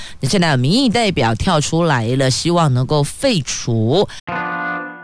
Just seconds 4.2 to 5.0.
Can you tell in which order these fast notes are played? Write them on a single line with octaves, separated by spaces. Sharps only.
F3 B3 D4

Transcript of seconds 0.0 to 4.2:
那现在有民意代表跳出来了，希望能够废除。